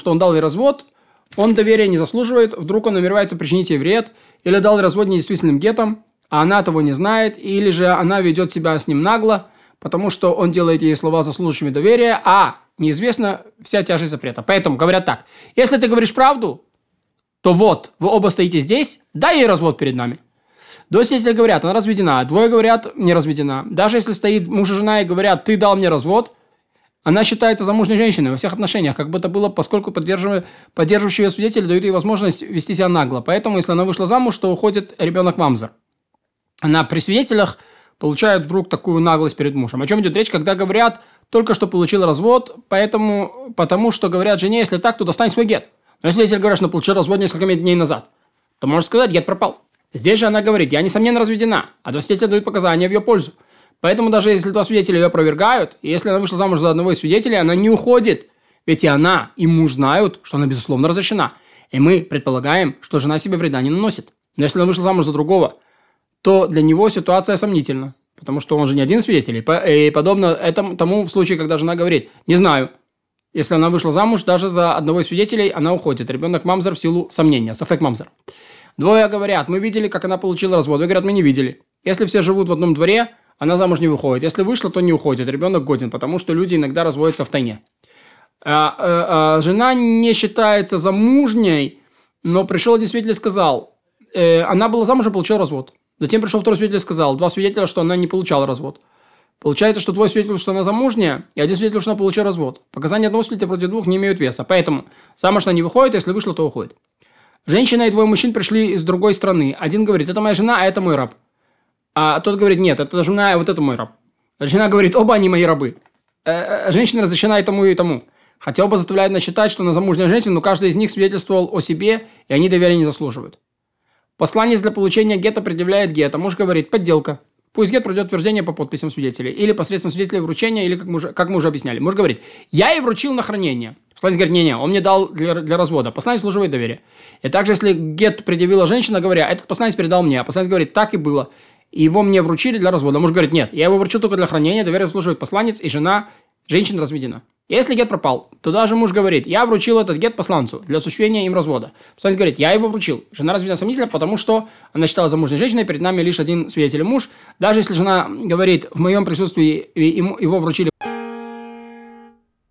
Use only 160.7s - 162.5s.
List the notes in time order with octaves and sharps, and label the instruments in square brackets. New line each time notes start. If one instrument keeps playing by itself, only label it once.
[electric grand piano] A#3 G#4 G5 G#5